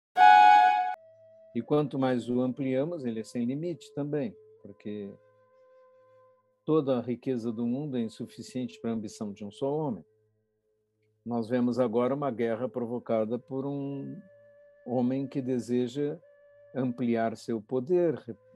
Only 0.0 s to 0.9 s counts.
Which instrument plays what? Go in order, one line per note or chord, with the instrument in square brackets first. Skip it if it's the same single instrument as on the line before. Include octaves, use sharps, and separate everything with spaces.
[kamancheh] F#5 G#5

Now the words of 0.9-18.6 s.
E quanto mais o ampliamos, ele é sem limite também, porque toda a riqueza do mundo é insuficiente para a ambição de um só homem. Nós vemos agora uma guerra provocada por um homem que deseja ampliar seu poder,